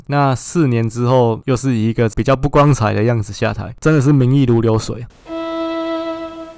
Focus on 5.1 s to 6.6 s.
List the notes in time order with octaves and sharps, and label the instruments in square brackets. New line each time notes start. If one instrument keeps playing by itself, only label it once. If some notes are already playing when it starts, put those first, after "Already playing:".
[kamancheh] E4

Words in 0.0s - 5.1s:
那四年之后又是以一个比较不光彩的样子下台，真的是民意如流水。